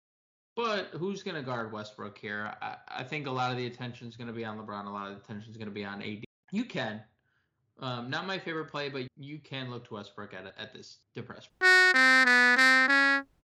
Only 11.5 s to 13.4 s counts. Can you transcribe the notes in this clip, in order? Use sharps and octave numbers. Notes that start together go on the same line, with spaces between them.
F#4
C4
B3
C4
C#4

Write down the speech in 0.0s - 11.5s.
But who's going to guard Westbrook here? I, I, think a lot of the attention is going to be on LeBron. A lot of the attention is going to be on AD. You can. Um, not my favorite play, but you can look to Westbrook at at this depressed